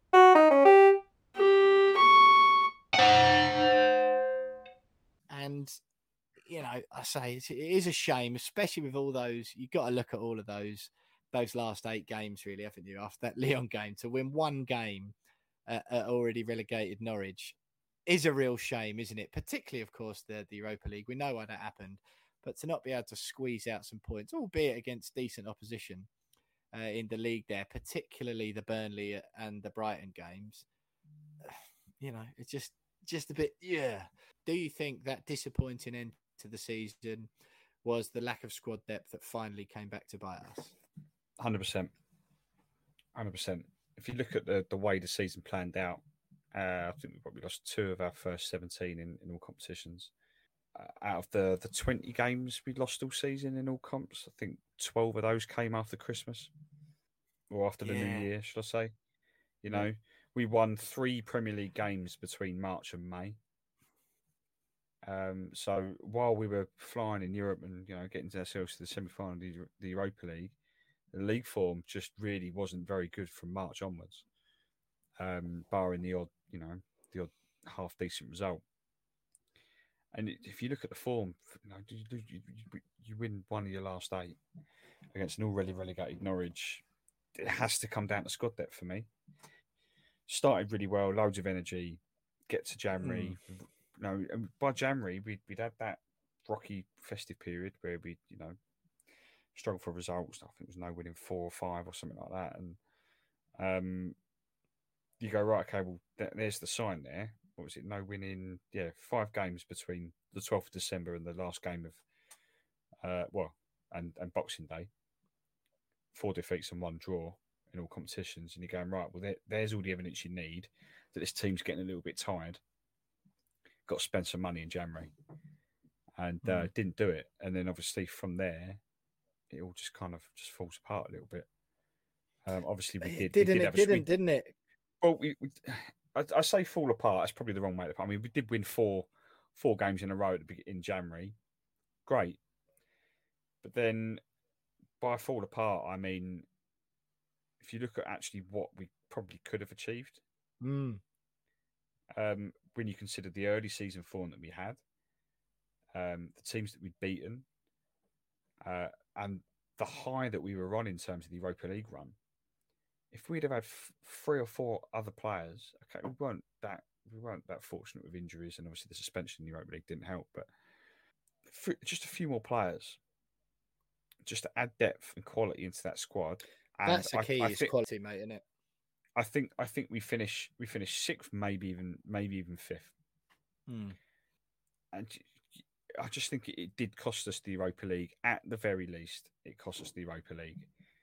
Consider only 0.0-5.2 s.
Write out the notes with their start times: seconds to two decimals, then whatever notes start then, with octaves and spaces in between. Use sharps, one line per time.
0.13 F#4
0.35 D#4
0.51 C#4
0.65 G4
1.36 G4
1.97 C#6
2.95 C5 F#5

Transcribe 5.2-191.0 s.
And, you know, I say it is a shame, especially with all those, you've got to look at all of those those last eight games, really, haven't you? After that Lyon game, to win one game at, at already relegated Norwich is a real shame, isn't it? Particularly, of course, the, the Europa League. We know why that happened, but to not be able to squeeze out some points, albeit against decent opposition uh, in the league there, particularly the Burnley and the Brighton games, you know, it's just just a bit, yeah. Do you think that disappointing end to the season was the lack of squad depth that finally came back to bite us? Hundred percent, hundred percent. If you look at the the way the season planned out, uh, I think we probably lost two of our first seventeen in, in all competitions. Out of the the twenty games we lost all season in all comps, I think twelve of those came after Christmas or after the Yeah. New Year, should I say? You know, we won three Premier League games between March and May. Um, so while we were flying in Europe and you know getting ourselves to the semi-final of the, the Europa League, the league form just really wasn't very good from March onwards, um, barring the odd, you know, the odd half decent result. And if you look at the form, you, know, you, you, you- win one of your last eight against an already relegated Norwich. It has to come down to squad depth for me. Started really well, loads of energy. Get to January, you know, and by January we'd, we'd had that rocky festive period where we, you know, struggled for results. I think it was no winning four or five or something like that. And um, you go right, okay, well, th- there's the sign there. What was it? No winning, yeah, five games between the 12th of December and the last game of, uh, well, and and Boxing Day. Four defeats and one draw in all competitions, and you're going right. Well, there, there's all the evidence you need that this team's getting a little bit tired. Got to spend some money in January, and uh, didn't do it. And then obviously from there, it all just kind of just falls apart a little bit. Um, obviously, we did. we didn't did it? Didn't we- didn't it? well, we, we I, I say fall apart. That's probably the wrong way to put. I mean, we did win four four games in a row at the, in January. Great, but then by fall apart, I mean, if you look at actually what we probably could have achieved, Mm. um, when you consider the early season form that we had, um, the teams that we'd beaten, uh, and the high that we were on in terms of the Europa League run, if we'd have had f- three or four other players, okay, we weren't that we weren't that fortunate with injuries, and obviously the suspension in the Europa League didn't help, but just a few more players, just to add depth and quality into that squad. And That's the key I is think- quality, mate, isn't it? I think I think we finish we finish sixth, maybe even maybe even fifth. Mm. and I just think it, it did cost us the Europa League. At the very least, it cost us the Europa League.